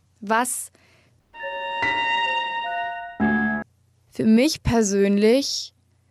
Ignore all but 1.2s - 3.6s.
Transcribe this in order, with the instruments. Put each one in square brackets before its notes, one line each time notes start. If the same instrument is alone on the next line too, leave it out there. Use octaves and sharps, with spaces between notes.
[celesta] C#5 A6 [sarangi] A#5
[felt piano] B6
[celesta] C5 F7
F5 F#6 A#6
[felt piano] D2 [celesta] G#5 G#6